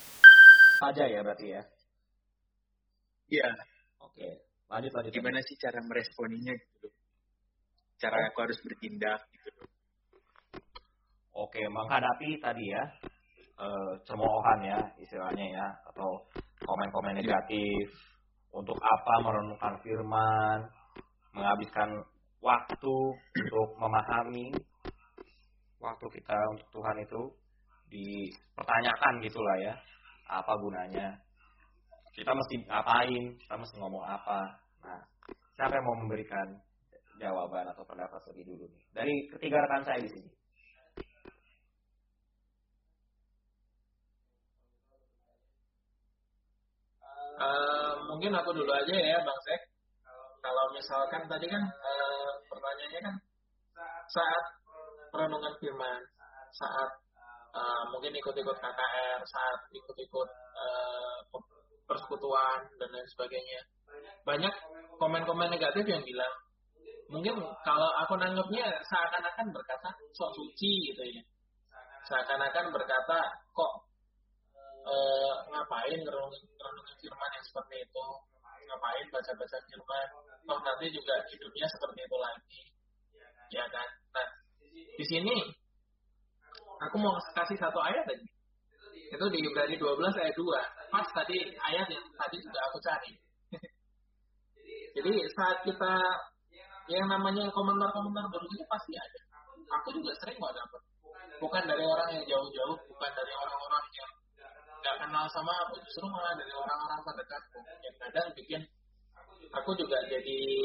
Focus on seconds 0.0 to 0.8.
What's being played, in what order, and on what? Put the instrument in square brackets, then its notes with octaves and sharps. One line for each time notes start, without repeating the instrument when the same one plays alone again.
[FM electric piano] G6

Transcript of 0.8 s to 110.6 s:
saja ya berarti ya. Iya Oke, lanjut lanjut. gimana sih cara meresponinya gitu loh cara aku harus bertindak gitu loh Oke, menghadapi tadi ya eh, cemoohan ya istilahnya ya atau komen-komen negatif untuk apa merenungkan firman, menghabiskan waktu untuk memahami waktu kita untuk Tuhan itu dipertanyakan gitulah ya apa gunanya? Kita mesti ngapain? Kita mesti ngomong apa? Nah siapa yang mau memberikan jawaban atau pendapat lebih dulu nih? Dari ketiga rekan saya di sini. Eh, mungkin aku dulu aja ya Bang Zek. Kalau misalkan tadi kan eh, pertanyaannya kan saat perenungan firman, saat eh, mungkin ikut-ikut KKR, saat ikut-ikut eh, persekutuan dan lain sebagainya. Banyak komen-komen negatif yang bilang, mungkin kalau aku nanggapnya seakan-akan berkata sok suci gitu ya. Seakan-akan berkata kok eh, ngapain ngerungi firman yang seperti itu ngapain baca-baca firman toh nanti juga hidupnya seperti itu lagi. Ya kan? Nah di sini aku mau kasih satu ayat aja itu di Ibrani 12 ayat 2 pas tadi ayat yang tadi juga aku cari. Jadi saat kita yang namanya komentar-komentar begitu pasti ada. Aku juga sering kok dapet bukan dari orang yang jauh-jauh bukan dari orang-orang yang nggak kenal sama aku justru malah dari orang-orang terdekatku yang kadang bikin aku juga jadi